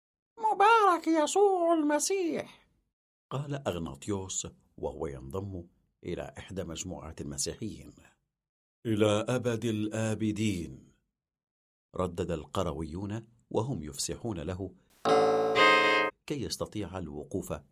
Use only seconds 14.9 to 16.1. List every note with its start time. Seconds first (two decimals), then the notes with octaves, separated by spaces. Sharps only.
15.05 A1 D3
15.55 D#4 G#4 C5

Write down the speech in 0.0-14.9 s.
مبارك يسوع المسيح. قال أغناطيوس وهو ينضم إلى إحدى مجموعات المسيحيين. إلى أبد الآبدين. ردد القرويون وهم يفسحون له